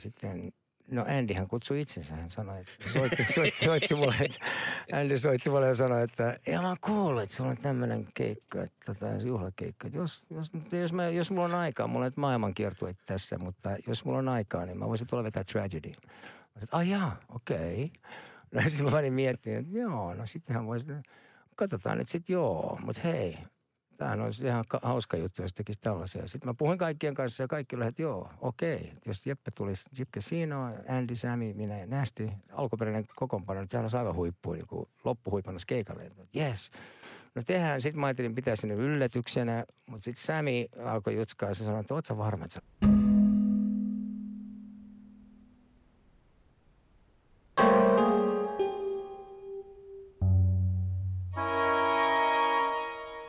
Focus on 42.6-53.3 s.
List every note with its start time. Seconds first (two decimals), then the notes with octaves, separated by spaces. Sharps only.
42.82 G#3 B3
47.58 G3 A3 A#3 G4 C5 C#5
47.98 G#4
48.59 G4
50.22 F#2
51.36 C#4 E4 A#4 D#5 C#6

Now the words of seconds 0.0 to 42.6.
sitten No Andyhän kutsui itsensä, hän sanoi, että soitti, soitti, soitti mulle, että Andy soitti mulle ja sanoi, että ja mä kuulin, että sulla on tämmöinen keikka, että tota, juhlakeikka. Että jos, jos, jos, mä, jos mulla on aikaa, mulla on maailmankiertue tässä, mutta jos mulla on aikaa, niin mä voisin tulla vetää Tragedy. Mä sanoin, että jaa, okei. Okay. No sitten mä panin miettimään, että joo, no sittenhän voisi, katsotaan nyt sitten joo, mutta hei, tämähän olisi ihan hauska juttu, jos tekisi tällaisia. Sitten mä puhuin kaikkien kanssa ja kaikki olivat, että joo, okei. Jos Jeppe tulisi, Jeep Casino, Andy, Sammy, minä Nästi, alkuperäinen kokoonpano, että sehän olisi aivan huippu, niin kuin loppuhuipannus keikalle. Yes, No tehdään, sitten mä ajattelin pitää sinne yllätyksenä, mutta sitten Sami alkoi jutskaa ja sanoi, että ootko varma, että